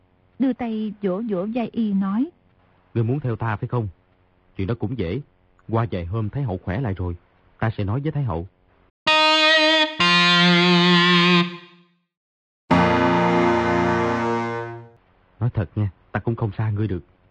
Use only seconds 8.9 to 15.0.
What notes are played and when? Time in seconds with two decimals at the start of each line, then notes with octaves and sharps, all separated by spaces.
9.07 D#4
10.00 F3
12.71 F2 A#2